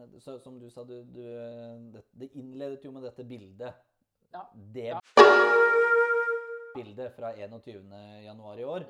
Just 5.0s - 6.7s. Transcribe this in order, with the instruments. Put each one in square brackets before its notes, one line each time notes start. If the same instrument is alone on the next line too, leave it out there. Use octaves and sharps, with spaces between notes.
[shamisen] F#4 G#4 D5 [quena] A#4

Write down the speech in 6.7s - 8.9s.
bildet fra 21.1 i år.